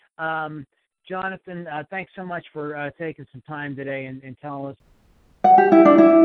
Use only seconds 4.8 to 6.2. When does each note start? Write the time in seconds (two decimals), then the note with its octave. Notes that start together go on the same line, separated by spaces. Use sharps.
5.44 F#5
5.58 G4
5.72 E4
5.85 D4
5.98 E4